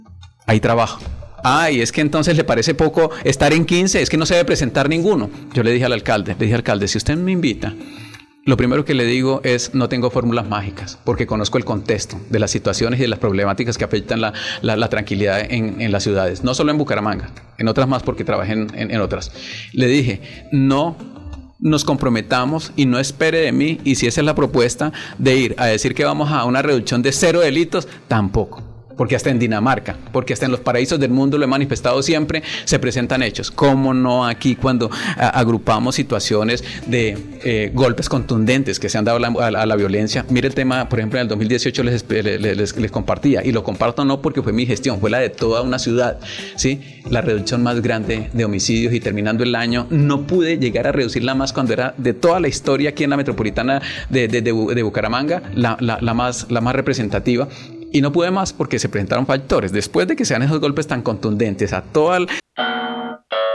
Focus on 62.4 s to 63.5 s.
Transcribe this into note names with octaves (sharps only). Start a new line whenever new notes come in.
E2 B2 A#3 D#5 F#5
C#5 E5